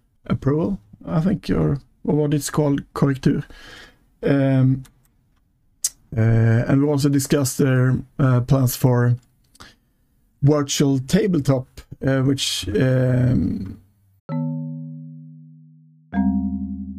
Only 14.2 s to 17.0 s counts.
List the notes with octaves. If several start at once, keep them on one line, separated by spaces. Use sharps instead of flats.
D#3 B3
D#2 G3 G#3 C4